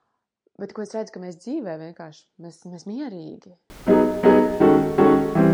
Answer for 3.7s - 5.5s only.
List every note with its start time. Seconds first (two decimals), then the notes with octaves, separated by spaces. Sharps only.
3.87 F#3 B3 D#4 G#4
4.23 F#3 B3 D#4 G#4
4.60 D#3 G#3 C#4 F#4 A4
4.98 D#3 G#3 C#4 F#4 A4
5.35 E3 G3 C4